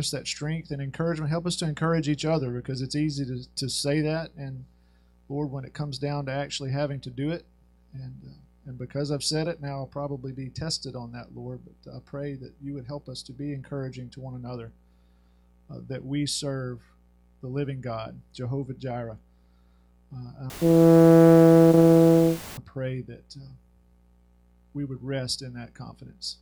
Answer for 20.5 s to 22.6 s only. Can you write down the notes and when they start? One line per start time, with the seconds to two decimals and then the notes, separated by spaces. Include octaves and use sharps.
20.63 E3
21.74 E3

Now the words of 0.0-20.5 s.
us that strength and encouragement. Help us to encourage each other because it's easy to, to say that. And Lord, when it comes down to actually having to do it, and, uh, and because I've said it, now I'll probably be tested on that, Lord. But I pray that you would help us to be encouraging to one another, uh, that we serve the living God, Jehovah Jireh. Uh,